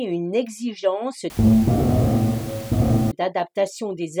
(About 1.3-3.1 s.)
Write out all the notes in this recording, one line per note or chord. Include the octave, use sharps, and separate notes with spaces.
A2
A#2
A2
G#2
A2
G#2
A2